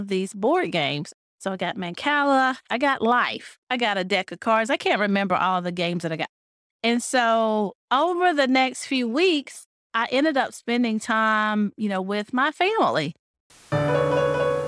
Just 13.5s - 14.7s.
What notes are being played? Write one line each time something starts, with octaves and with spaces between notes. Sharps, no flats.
E1 D2 D3 D5
B4
C#5
B4
C#5
B4
C#5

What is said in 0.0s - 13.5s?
of these board games. So I got Mancala, I got Life, I got a deck of cards. I can't remember all the games that I got. And so over the next few weeks, I ended up spending time, you know, with my family.